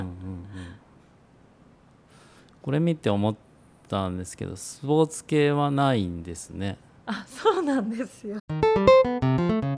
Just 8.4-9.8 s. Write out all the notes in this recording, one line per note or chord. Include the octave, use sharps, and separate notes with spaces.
D#3
A4
G3
C5
B3
C3
F3
A3
C#3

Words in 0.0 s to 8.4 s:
うんうんこれ見て思ったんですけどスポーツ系はないんですね。あそうなんですよ。